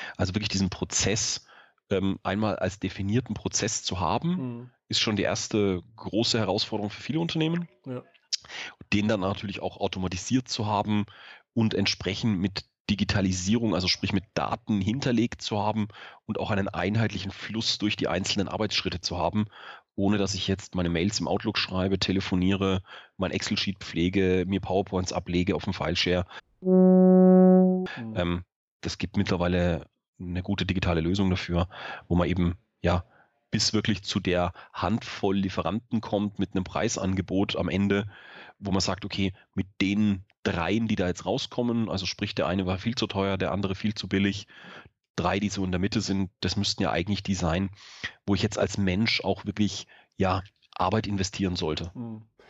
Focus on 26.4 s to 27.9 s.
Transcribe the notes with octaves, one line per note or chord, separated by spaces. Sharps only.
F#3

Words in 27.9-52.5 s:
Mhm. Ähm, das gibt mittlerweile eine gute digitale Lösung dafür, wo man eben ja bis wirklich zu der Handvoll Lieferanten kommt mit einem Preisangebot am Ende, wo man sagt, okay, mit den dreien, die da jetzt rauskommen, also sprich der eine war viel zu teuer, der andere viel zu billig, drei, die so in der Mitte sind, das müssten ja eigentlich die sein, wo ich jetzt als Mensch auch wirklich ja Arbeit investieren sollte. Mhm.